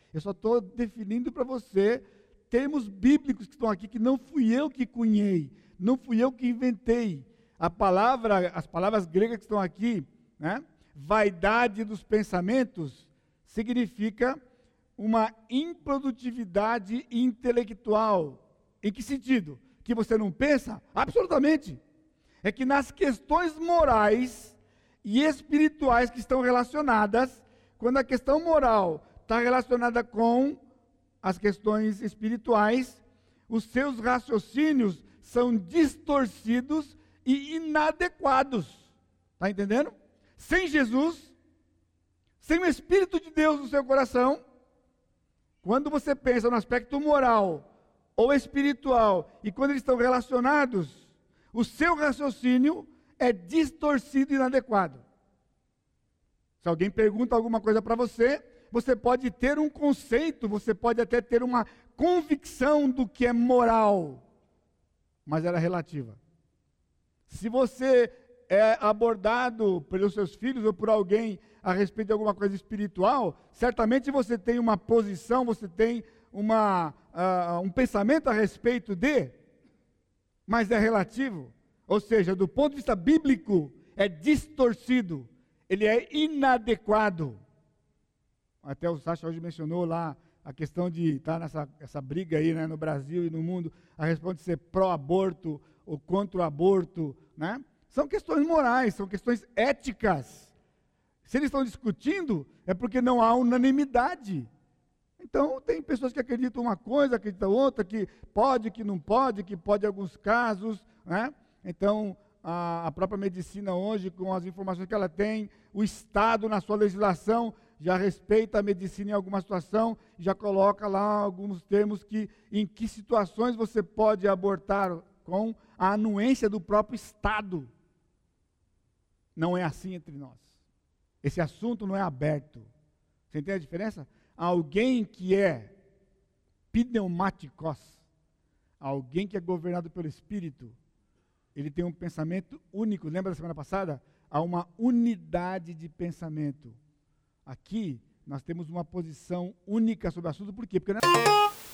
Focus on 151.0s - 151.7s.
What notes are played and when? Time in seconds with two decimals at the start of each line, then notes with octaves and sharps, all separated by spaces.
151.03 F4
151.14 A#3
151.26 G#4